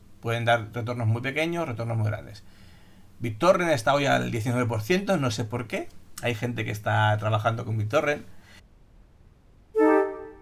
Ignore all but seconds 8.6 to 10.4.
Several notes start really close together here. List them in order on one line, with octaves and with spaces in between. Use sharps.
A4 D#4 G4